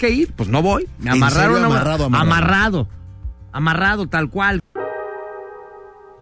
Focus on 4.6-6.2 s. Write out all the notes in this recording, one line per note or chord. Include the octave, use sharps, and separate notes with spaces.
G4 G#4 A#4 B4 D#5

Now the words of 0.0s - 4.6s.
que ir, pues no voy. Me ¿En amarraron. serio? Amarrado, amarrado. Amarrado. Amarrado, tal cual.